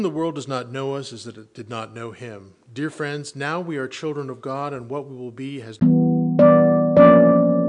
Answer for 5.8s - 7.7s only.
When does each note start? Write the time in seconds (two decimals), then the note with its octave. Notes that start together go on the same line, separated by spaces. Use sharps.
5.81 E3 G3 B3
6.39 E3 G3 B3 D5
6.97 F3 A#3 C#4 D5